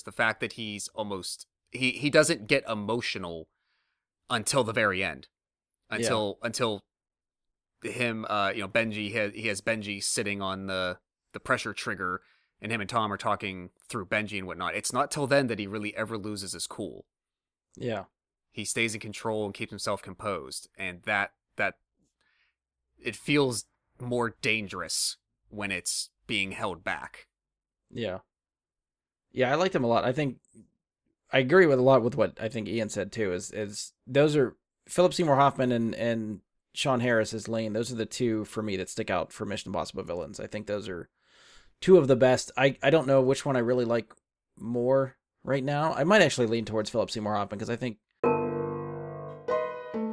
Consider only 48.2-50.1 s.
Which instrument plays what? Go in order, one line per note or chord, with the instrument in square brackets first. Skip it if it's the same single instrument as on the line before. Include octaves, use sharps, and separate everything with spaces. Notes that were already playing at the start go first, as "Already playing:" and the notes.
[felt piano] G1 [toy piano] A#4 A5
[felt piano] B4 D#5 C6
A3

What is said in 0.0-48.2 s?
The fact that he's almost he he doesn't get emotional until the very end until until him uh you know benji he has, he has benji sitting on the the pressure trigger and him and tom are talking through benji and whatnot it's not till then that he really ever loses his cool Yeah. he stays in control and keeps himself composed and that that it feels more dangerous when it's being held back Yeah. Yeah, I liked him a lot. I think I agree with a lot with what I think Ian said too. Is is those are Philip Seymour Hoffman and and Sean Harris as Lane. Those are the two for me that stick out for Mission Impossible villains. I think those are two of the best. I I don't know which one I really like more right now. I might actually lean towards Philip Seymour Hoffman because I think